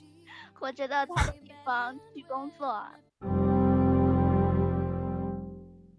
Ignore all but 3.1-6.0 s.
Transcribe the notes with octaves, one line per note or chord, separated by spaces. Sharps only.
F1 G3 C4